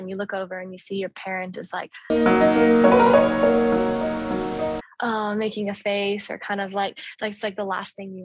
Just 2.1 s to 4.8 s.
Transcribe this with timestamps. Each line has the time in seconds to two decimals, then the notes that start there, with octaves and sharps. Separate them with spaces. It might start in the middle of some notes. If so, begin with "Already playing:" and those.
Already playing: A#3 D#4
2.26 F#3
2.41 D#4
2.55 A#3
2.84 F#3 C#5
2.92 B4
2.99 A#4
3.06 B4
3.13 D#4 C#5
3.43 A#3 C#5
3.72 F#3
4.01 D#4
4.31 F#3
4.59 D#4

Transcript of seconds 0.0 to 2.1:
and you look over and you see your parent is like,